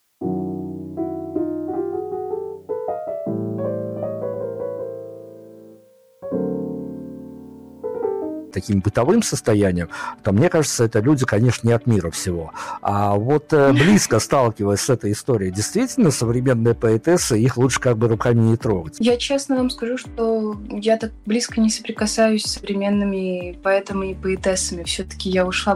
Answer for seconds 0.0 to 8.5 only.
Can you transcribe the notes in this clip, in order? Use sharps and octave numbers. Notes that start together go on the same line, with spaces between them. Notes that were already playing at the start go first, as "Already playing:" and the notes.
F#2 D#3 F#3 E4 F#4
E4 F#4
D#4 F4
F#4
F4 G4
F#4 G#4
F#4 G#4
G4 A4
A4 B4
D#5 F5
D5 E5
A2 E3 G3
C#5
C5 D5
D5
C#5 D#5
B4 C#5
C#5
A#4 C5
C5
B4 C#5
A#4 C5
C#5
F2 D3 F#3 A3 A#4 C5
A4 B4
A#4
G4 A4
D#4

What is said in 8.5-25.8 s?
таким бытовым состоянием, то мне кажется, это люди, конечно, не от мира всего. А вот э, близко сталкиваясь с этой историей, действительно, современные поэтессы, их лучше как бы руками не трогать. Я честно вам скажу, что я так близко не соприкасаюсь с современными поэтами и поэтессами. Все-таки я ушла